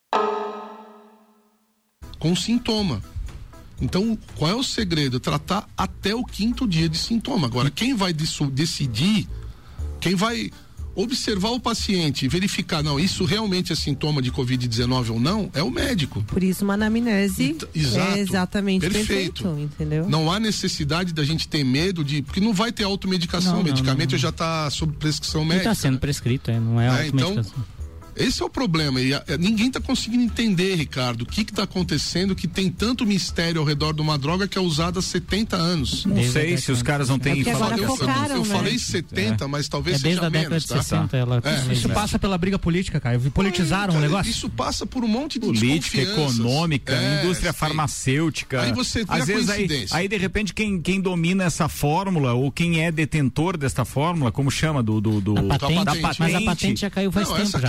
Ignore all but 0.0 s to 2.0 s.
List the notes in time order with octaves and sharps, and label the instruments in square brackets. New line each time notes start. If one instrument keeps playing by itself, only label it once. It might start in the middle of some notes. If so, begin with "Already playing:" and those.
[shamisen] G#3 A3